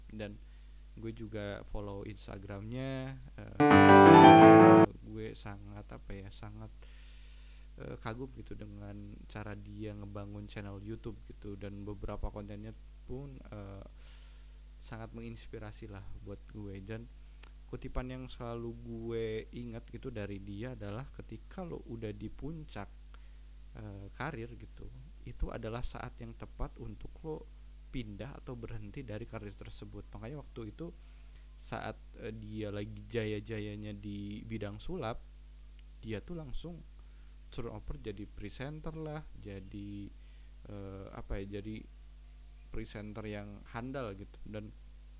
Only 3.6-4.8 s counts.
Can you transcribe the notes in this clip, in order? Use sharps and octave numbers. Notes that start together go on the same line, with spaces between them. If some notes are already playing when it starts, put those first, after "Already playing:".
Already playing: D3
G2
G3
E3
A5
A2 G5
A2
F#3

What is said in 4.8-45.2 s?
gue sangat apa ya sangat e, kagum gitu dengan cara dia ngebangun channel YouTube gitu. Dan beberapa kontennya pun e, sangat menginspirasi lah buat gue. Dan kutipan yang selalu gue ingat gitu dari dia adalah ketika lo udah di puncak e, karir gitu itu adalah saat yang tepat untuk lo pindah atau berhenti dari karir tersebut. Makanya waktu itu saat e, dia lagi jaya-jayanya di bidang sulap dia tuh langsung turn over jadi presenter lah jadi e, apa ya jadi presenter yang handal gitu. Dan